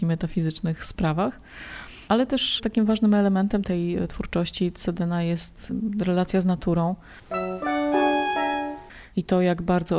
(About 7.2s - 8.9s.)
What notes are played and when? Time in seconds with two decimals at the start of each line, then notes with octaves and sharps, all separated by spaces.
7.31 F#3 E5 E6
7.62 D4 D5 F#5
7.94 F#4 G#4 G#5 A5
8.36 D4 E5 A#5